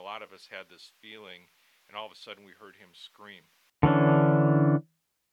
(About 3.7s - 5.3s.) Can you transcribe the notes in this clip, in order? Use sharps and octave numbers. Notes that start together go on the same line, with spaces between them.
D3 E3 C#4 D4